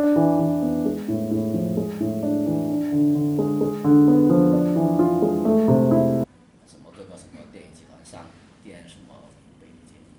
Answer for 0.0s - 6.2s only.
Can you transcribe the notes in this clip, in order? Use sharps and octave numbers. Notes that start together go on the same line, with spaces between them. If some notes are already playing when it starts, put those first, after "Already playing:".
Already playing: D4
E3
E3
B3
G#3
A2
A2
F3
G#3
A2
D4
E3
D4
D3
D3
G#3
G#3
D3
B3
F3
D4
E3
F4
G#3
A3
C3
E4